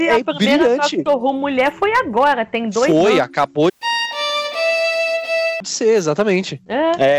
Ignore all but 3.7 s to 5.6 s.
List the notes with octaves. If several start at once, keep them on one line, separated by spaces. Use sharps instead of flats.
A#5
D5
E5
E5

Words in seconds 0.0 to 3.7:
é a primeira brilhante. Who mulher foi agora, tem dois Foi, anos. acabou